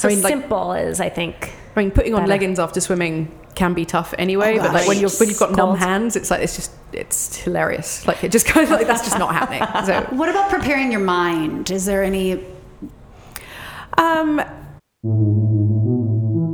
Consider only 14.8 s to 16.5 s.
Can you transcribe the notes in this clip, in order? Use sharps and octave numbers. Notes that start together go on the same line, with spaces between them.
A2
G#2
A2
G#2
A2
B2
A2
A2
E3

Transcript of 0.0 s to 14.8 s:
So I mean, like- simple is I think. I mean, putting on Better. leggings after swimming can be tough anyway. Oh, but like when you're when you've got numb hands, it's like it's just it's hilarious. Like it just kind of like that's just not happening. So What about preparing your mind? Is there any? Um,